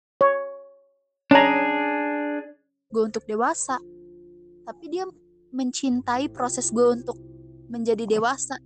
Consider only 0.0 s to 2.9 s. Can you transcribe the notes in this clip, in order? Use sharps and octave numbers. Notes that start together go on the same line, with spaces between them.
C#5
C#4 D4 G#4 A#5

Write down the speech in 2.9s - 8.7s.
gue untuk dewasa. Tapi dia mencintai proses gue untuk menjadi dewasa